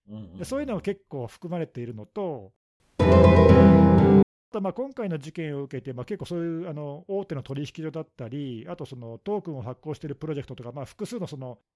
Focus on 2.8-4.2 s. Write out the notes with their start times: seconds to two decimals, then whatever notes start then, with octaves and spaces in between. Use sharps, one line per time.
2.99 F2 C3 E3 G3 B4
3.12 C5
3.24 B4
3.36 A#4
3.49 F2 C3 E3 G3
3.98 D3 G3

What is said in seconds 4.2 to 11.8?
あとまあ今回の事件を受けて、まあ、結構そういうあの大手の取引所だったり、あとそのトークンを発行しているプロジェクトとか、まあ、複数のその